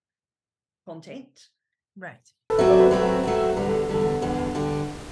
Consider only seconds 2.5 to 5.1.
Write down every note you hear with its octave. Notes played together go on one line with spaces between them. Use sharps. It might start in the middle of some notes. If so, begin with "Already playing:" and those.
Already playing: A4 B4
F#3 A3 C4 F#4 E5
D5
B4
F#3 A3 C4 F#4 B4
F#3 A3 C4 F#4
E2 D3 G3 B4
A4
E2 D3 G3 A4
E2 D3 G3 B4
D3 G3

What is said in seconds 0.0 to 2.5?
content. Right.